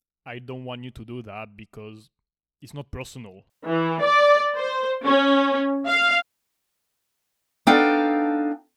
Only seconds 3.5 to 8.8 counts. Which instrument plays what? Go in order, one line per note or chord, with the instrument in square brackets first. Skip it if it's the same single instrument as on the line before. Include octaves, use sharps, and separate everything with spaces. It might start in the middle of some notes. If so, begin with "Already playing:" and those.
[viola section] E3
D5
C5
C#4
F5
[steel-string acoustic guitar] B3 D4 D#4 A4 F5 G5